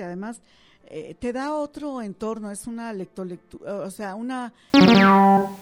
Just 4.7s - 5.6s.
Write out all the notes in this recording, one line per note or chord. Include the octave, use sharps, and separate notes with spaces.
C#4
F#3
A#3
G3